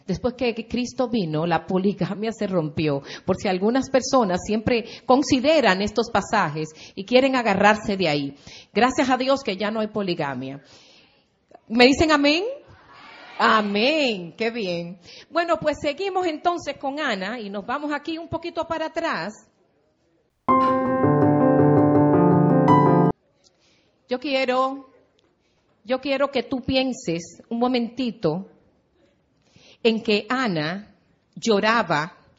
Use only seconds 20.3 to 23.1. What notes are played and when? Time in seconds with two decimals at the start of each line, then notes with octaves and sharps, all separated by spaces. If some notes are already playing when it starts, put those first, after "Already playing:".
20.48 C4 C6
20.67 C4
20.85 C4
21.03 D3
21.22 D3
21.40 C4
21.59 D3
21.77 D3
21.95 D3
22.13 F3
22.31 D3
22.50 C4
22.68 D3 B5
22.86 F3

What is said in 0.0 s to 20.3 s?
Después que Cristo vino, la poligamia se rompió. Por si algunas personas siempre consideran estos pasajes y quieren agarrarse de ahí. Gracias a Dios que ya no hay poligamia. ¿Me dicen amén? Amén, qué bien. Bueno, pues seguimos entonces con Ana y nos vamos aquí un poquito para atrás.